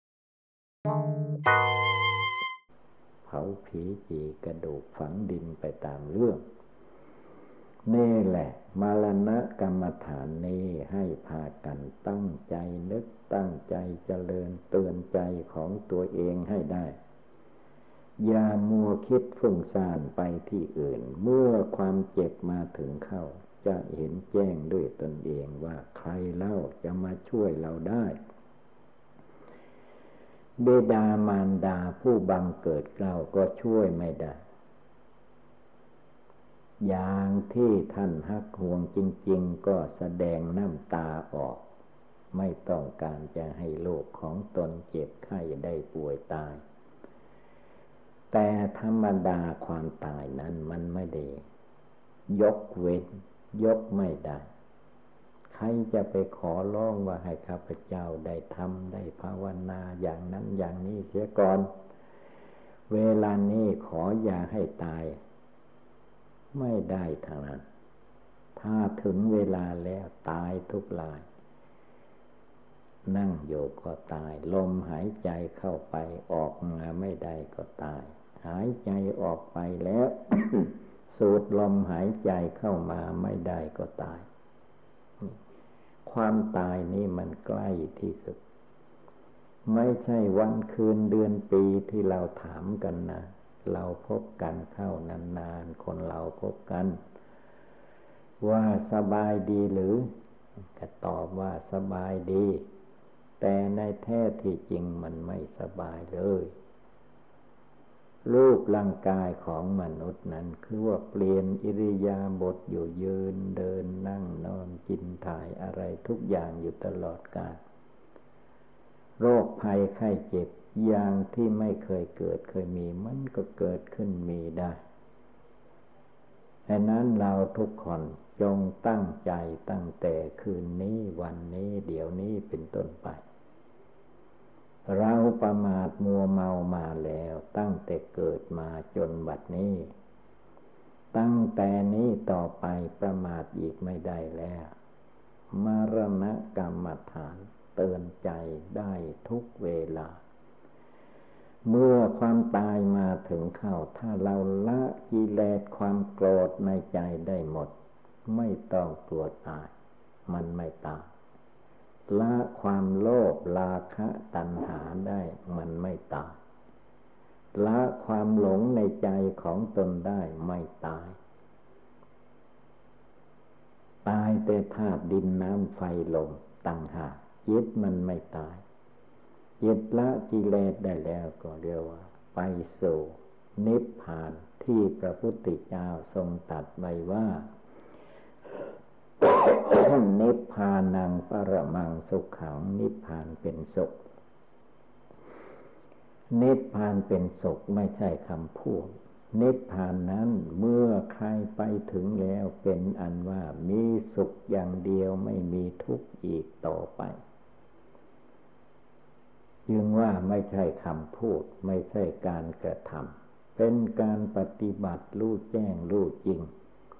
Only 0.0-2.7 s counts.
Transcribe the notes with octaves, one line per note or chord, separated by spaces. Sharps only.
D3 D#3 G#3 A3
G#2 F#4 A#4 B4 D#5 A5 C6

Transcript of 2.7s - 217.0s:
เผาผีจีกระดูกฝังดินไปตามเรื่องนี่แหละมรณะกรรมฐานนี้ให้พากันตั้งใจนึกตั้งใจเจริญเตือนใจของตัวเองให้ได้อย่ามัวคิดฟุ้งซ่านไปที่อื่น เมื่อความเจ็บมาถึงเข้าจะเห็นแจ้งด้วยตนเองว่าใครเล่าจะมาช่วยเราได้เบดามารดาผู้บังเกิดเราก็ช่วยไม่ได้อย่างที่ท่านฮักห่วงจริง ๆ ก็แสดงน้ำตาออกไม่ต้องการจะให้โลกของตนเจ็บไข้ได้ป่วยตายแต่ธรรมดาความตายนั้นมันไม่ได้ยกเว้นยกไม่ได้ใครจะไปขอร้องว่าให้ข้าพเจ้าได้ทำได้ภาวนาอย่างนั้นอย่างนี้เสียก่อนเวลานี้ขออย่าให้ตายไม่ได้ทางนั้นถ้าถึงเวลาแล้วตายทุกลายนั่งโยกก็ตาย ลมหายใจเข้าไปออกมาไม่ได้ก็ตายหายใจออกไปแล้วสูดลมหายใจเข้ามาไม่ได้ก็ตายความตายนี่มันใกล้ที่สุดไม่ใช่วันคืนเดือนปีที่เราถามกันนะเราพบกันเข้านานๆ คนเราพบกันว่าสบายดีหรือก็ตอบว่าสบายดีแต่ในแท้ที่จริงมันไม่สบายเลยรูปร่างกายของมนุษย์นั้น คือว่าเปลี่ยนอิริยาบถอยู่ยืนเดินนั่งนอนกินถ่ายอะไรทุกอย่างอยู่ตลอดกาลโรคภัยไข้เจ็บอย่างที่ไม่เคยเกิดเคยมีมันก็เกิดขึ้นมีได้ดังนั้นเราทุกคนจงตั้งใจตั้งแต่คืนนี้วันนี้เดี๋ยวนี้เป็นต้นไปเราประมาทมัวเมามาแล้วตั้งแต่เกิดมาจนบัดนี้ตั้งแต่นี้ต่อไปประมาทอีกไม่ได้แล้วมรณะกรรมฐานเตือนใจได้ทุกเวลาเมื่อความตายมาถึงเข้า ถ้าเราละกิเลสความโกรธในใจได้หมดไม่ต้องกลัวตายมันไม่ตายละความโลภราคะตัณหาได้มันไม่ตายละความหลงในใจของตนได้ไม่ตายตายแต่ธาตุดินน้ำไฟลมตั้งหากจิตมันไม่ตายจิตละกิเลสได้แล้วก็เรียกว่าไปสู่นิพพานที่พระพุทธเจ้าทรงตัดไว้ว่านิพพานังปรมังสุขขังนิพพานเป็นสุขนิพพานเป็นสุขไม่ใช่คำพูดนิพพานนั้นเมื่อใครไปถึงแล้วเป็นอันว่ามีสุขอย่างเดียวไม่มีทุกข์อีกต่อไปยึงว่าไม่ใช่คำพูดไม่ใช่การกระทำเป็นการปฏิบัติรู้แจ้งรู้จริง